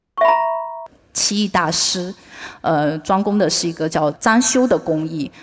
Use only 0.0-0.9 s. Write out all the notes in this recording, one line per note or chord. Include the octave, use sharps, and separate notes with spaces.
E5 A#5 B5 C#6